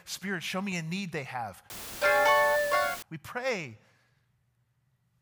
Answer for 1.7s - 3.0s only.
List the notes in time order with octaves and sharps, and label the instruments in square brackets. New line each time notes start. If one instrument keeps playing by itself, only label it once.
[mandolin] C4 C#4 G#4 [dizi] D5
[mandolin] A4 F#5 C#6
C#5 F5 F#5